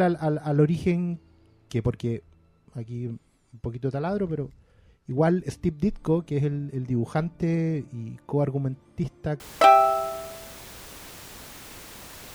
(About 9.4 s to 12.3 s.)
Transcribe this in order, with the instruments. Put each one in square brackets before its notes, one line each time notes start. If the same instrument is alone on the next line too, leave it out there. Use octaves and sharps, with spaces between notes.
[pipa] G4 E5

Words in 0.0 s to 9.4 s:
al, al, al origen que porque aquí un poquito taladro, pero Igual Steve Ditko, que es el, dibujante y coargumentista